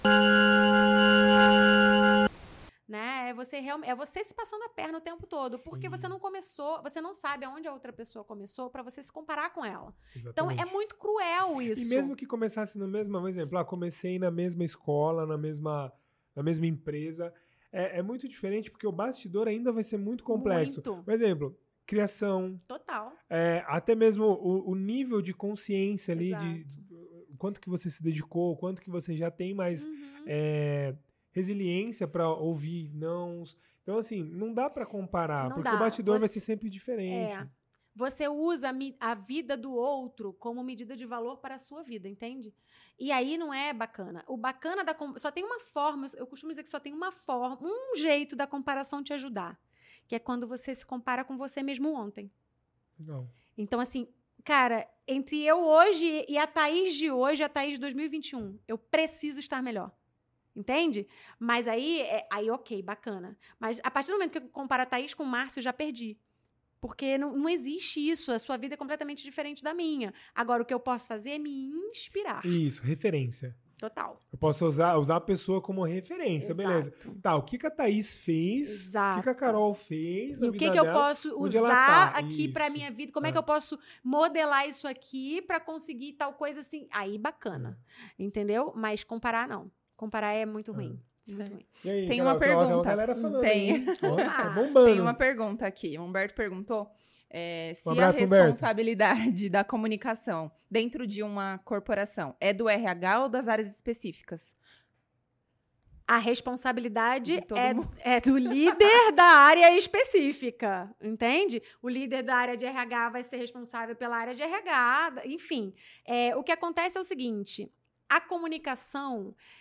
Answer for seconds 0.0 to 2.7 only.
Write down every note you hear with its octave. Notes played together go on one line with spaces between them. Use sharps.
G#3 C5 G#5 F6 F#6